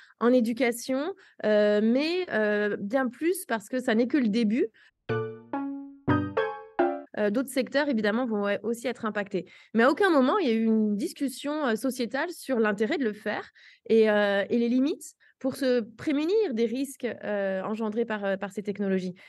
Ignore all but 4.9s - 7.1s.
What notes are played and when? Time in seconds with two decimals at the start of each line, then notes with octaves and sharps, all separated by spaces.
5.09 A#2 A4 D6 F#6
5.53 C#4
6.08 G2 B2 D4 A#5 D#6 G6
6.37 A4 C5 G#5 C#6 G6 G#6
6.79 C#4 F4 D5 E5 F5 G5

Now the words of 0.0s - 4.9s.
en éducation, mais bien plus parce que ça n'est que le début.